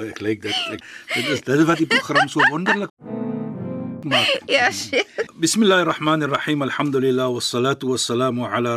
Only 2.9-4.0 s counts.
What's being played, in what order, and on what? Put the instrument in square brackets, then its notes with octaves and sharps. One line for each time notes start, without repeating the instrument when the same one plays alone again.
[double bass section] B2 D#3 G#3 A3 B3 C4
G#2 C3 F3 G3 A#3 C4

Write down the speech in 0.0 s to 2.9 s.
ek lyk dit ek, dit is dit is wat die program so wonderlik